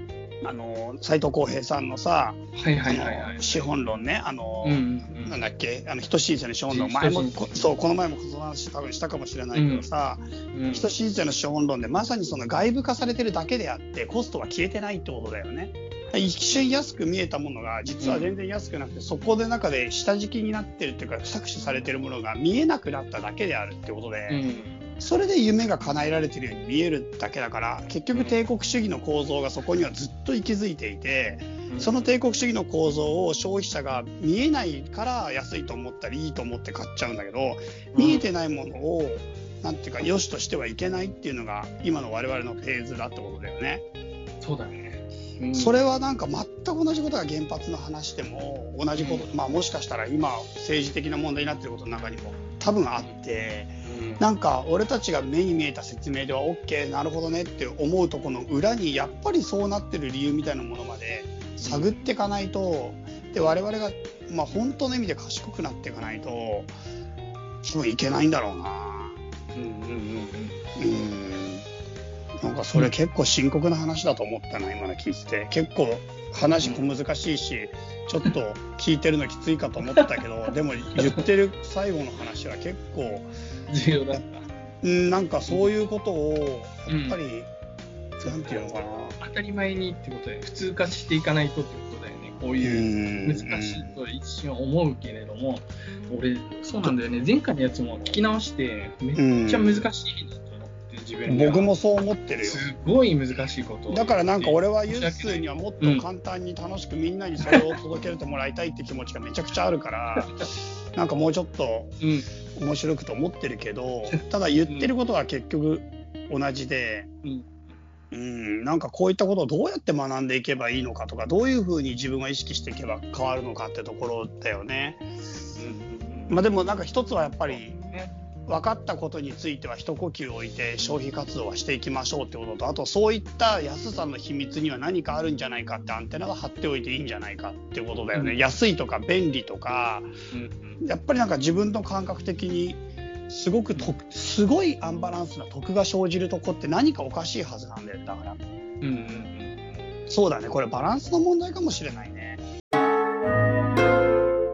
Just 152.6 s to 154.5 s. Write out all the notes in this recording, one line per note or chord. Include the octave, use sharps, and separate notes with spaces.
G#3 C#4 A4 F#5
A1 B3 D#5
F4 A4 C5